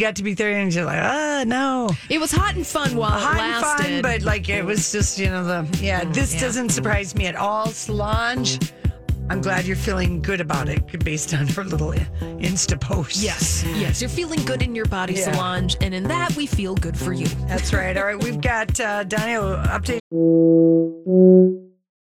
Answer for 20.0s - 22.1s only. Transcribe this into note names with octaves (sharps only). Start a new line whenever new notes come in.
E3
F#3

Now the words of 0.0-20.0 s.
got to be 30 and she's like, oh, no. It was hot and fun while Hot it and fun, but like it was just, you know, the, yeah, mm, this yeah. doesn't surprise me at all. Solange, I'm glad you're feeling good about it based on her little Insta post. yes, yes, you're feeling good in your body, Yeah. Solange, and in that we feel good for you. That's right. All right. We've got uh, Donnie will update